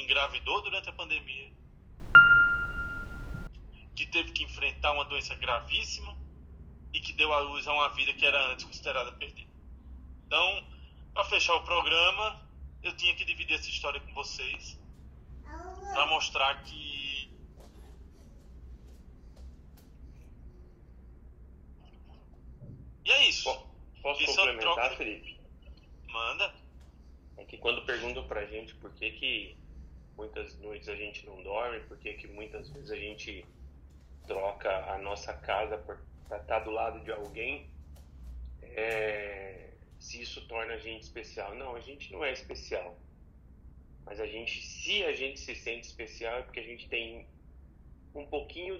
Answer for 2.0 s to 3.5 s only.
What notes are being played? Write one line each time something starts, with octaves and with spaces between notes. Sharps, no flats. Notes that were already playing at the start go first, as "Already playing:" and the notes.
F6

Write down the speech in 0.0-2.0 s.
engravidou durante a pandemia,